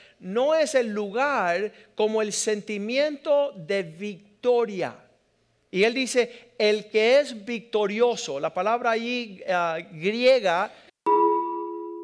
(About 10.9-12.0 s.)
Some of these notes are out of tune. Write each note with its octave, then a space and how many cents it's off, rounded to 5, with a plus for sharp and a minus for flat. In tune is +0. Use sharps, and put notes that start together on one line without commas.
F4 -30 G#4 +10 B5 -15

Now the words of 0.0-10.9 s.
no es el lugar como el sentimiento de victoria. Y él dice, el que es victorioso, la palabra allí ah, griega